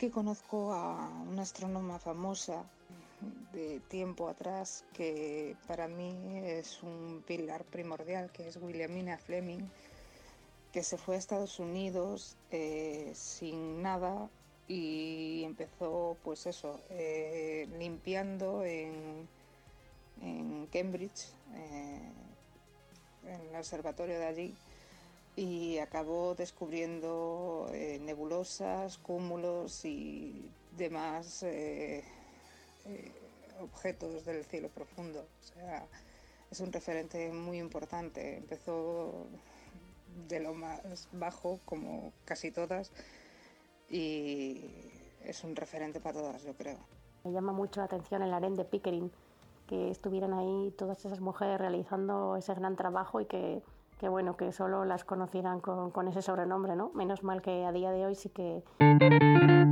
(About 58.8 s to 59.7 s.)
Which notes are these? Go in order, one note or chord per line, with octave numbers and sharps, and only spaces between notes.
D3 A4
D3 C5
A#4
D3 A4
F4
D3
F4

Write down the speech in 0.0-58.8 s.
que conozco a una astrónoma famosa de tiempo atrás que para mí es un pilar primordial, que es Williamina Fleming, que se fue a Estados Unidos eh, sin nada y empezó pues eso, eh, limpiando en, Cambridge, eh, en el observatorio de allí, y acabó descubriendo eh, nebulosas, cúmulos y demás objetos del cielo profundo. Es un referente muy importante. Empezó de lo más bajo, como casi todas, y es un referente para todas, yo creo. Me llama mucho la atención el harén de Pickering, que estuvieran ahí todas esas mujeres realizando ese gran trabajo y que, que bueno, que solo las conocieran con, con, ese sobrenombre, ¿no? Menos mal que a día de hoy sí que,